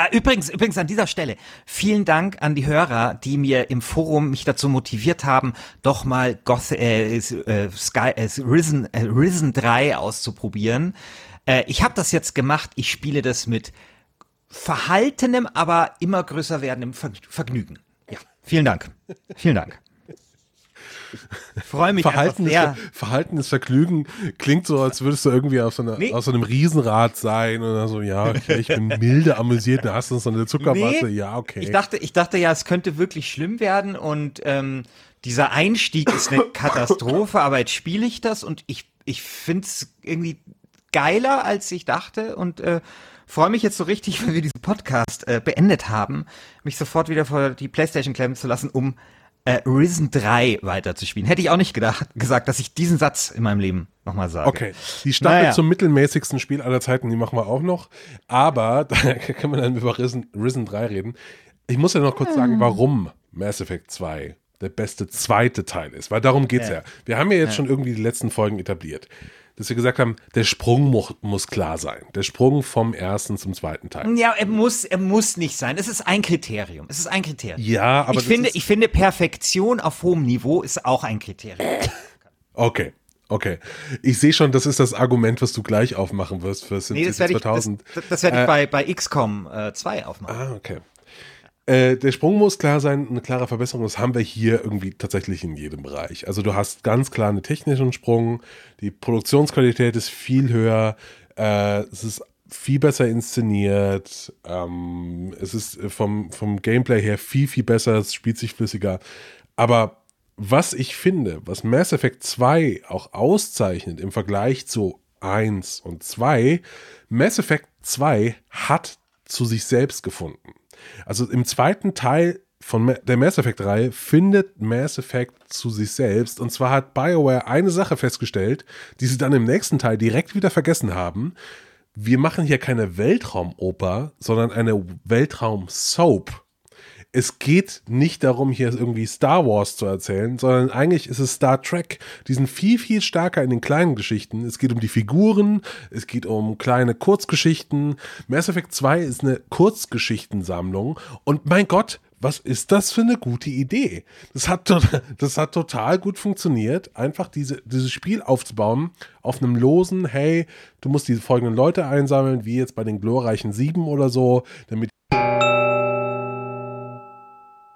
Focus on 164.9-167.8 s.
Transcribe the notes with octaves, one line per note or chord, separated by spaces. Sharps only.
B2 G3 G#5
E6 E7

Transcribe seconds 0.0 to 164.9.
Äh, übrigens, übrigens an dieser Stelle, vielen Dank an die Hörer, die mir im Forum mich dazu motiviert haben, doch mal Goth äh, äh, Sky, äh, Risen, äh, Risen 3 auszuprobieren. Ich habe das jetzt gemacht, ich spiele das mit verhaltenem, aber immer größer werdendem Vergnügen. Ja, vielen Dank. Vielen Dank. Ich freue mich Verhalten sehr. Ist, Verhaltenes Vergnügen klingt so, als würdest du irgendwie auf so, einer, nee. auf so einem Riesenrad sein oder so, ja, okay, ich bin milde amüsiert, da hast du so eine Zuckerwatte, nee, ja, okay. Ich dachte, ich dachte ja, es könnte wirklich schlimm werden und ähm, dieser Einstieg ist eine Katastrophe, aber jetzt spiele ich das und ich, ich finde es irgendwie geiler, als ich dachte und äh, freue mich jetzt so richtig, wenn wir diesen Podcast äh, beendet haben, mich sofort wieder vor die Playstation klemmen zu lassen, um äh, Risen 3 weiterzuspielen. Hätte ich auch nicht gedacht, gesagt, dass ich diesen Satz in meinem Leben nochmal sage. Okay, die Staffel naja. zum mittelmäßigsten Spiel aller Zeiten, die machen wir auch noch. Aber da kann man dann über Risen, Risen 3 reden. Ich muss ja noch kurz sagen, hm. warum Mass Effect 2 der beste zweite Teil ist, weil darum geht's ja. ja. Wir haben ja jetzt ja. schon irgendwie die letzten Folgen etabliert dass wir gesagt haben, der Sprung mu muss klar sein. Der Sprung vom ersten zum zweiten Teil. Ja, er muss, er muss nicht sein. Es ist ein Kriterium. Es ist ein Kriterium. Ja, aber ich finde, ich finde Perfektion auf hohem Niveau ist auch ein Kriterium. Okay. Okay. Ich sehe schon, das ist das Argument, was du gleich aufmachen wirst für SimCity nee, das 2000. Ich, das, das werde ich äh, bei, bei XCOM äh, 2 aufmachen. Ah, okay. Äh, der Sprung muss klar sein, eine klare Verbesserung. Das haben wir hier irgendwie tatsächlich in jedem Bereich. Also du hast ganz klar einen technischen Sprung, die Produktionsqualität ist viel höher, äh, es ist viel besser inszeniert, ähm, es ist vom, vom Gameplay her viel, viel besser, es spielt sich flüssiger. Aber was ich finde, was Mass Effect 2 auch auszeichnet im Vergleich zu 1 und 2, Mass Effect 2 hat zu sich selbst gefunden. Also im zweiten Teil von der Mass Effect-Reihe findet Mass Effect zu sich selbst. Und zwar hat BioWare eine Sache festgestellt, die sie dann im nächsten Teil direkt wieder vergessen haben. Wir machen hier keine Weltraumoper, sondern eine Weltraum-Soap es geht nicht darum, hier irgendwie Star Wars zu erzählen, sondern eigentlich ist es Star Trek. Die sind viel, viel stärker in den kleinen Geschichten. Es geht um die Figuren, es geht um kleine Kurzgeschichten. Mass Effect 2 ist eine Kurzgeschichtensammlung und mein Gott, was ist das für eine gute Idee? Das hat, das hat total gut funktioniert, einfach diese, dieses Spiel aufzubauen auf einem losen, hey, du musst diese folgenden Leute einsammeln, wie jetzt bei den glorreichen Sieben oder so, damit